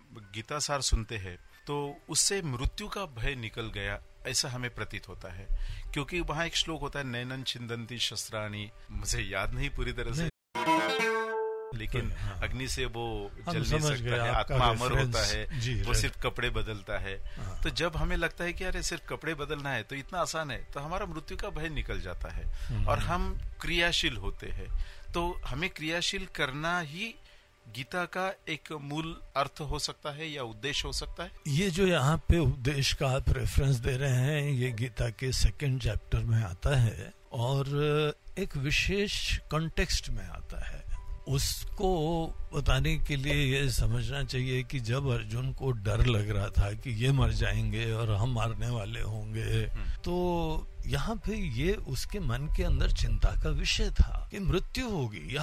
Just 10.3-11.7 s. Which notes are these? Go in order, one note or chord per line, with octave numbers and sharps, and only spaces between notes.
A2
D#3
A2
C4
A3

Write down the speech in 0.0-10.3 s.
गीतासार सुनते हैं तो उससे मृत्यु का भय निकल गया ऐसा हमें प्रतीत होता है। क्योंकि वहाँ एक श्लोक होता है नैनन छिंदंती शस्त्राणी। मुझे याद नहीं पूरी तरह से